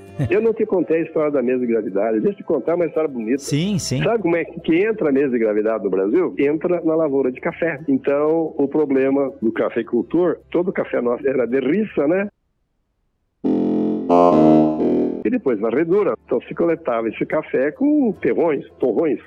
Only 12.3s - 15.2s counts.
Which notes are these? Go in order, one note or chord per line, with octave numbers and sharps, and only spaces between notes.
F1
F2
D#2
E1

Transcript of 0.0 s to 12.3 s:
Eu não te contei a história da mesa de gravidade. Deixa eu te contar uma história bonita. Sim, sim. Sabe como é que entra a mesa de gravidade no Brasil? Entra na lavoura de café. Então, o problema do cafeicultor, todo o café nosso era de riça, né?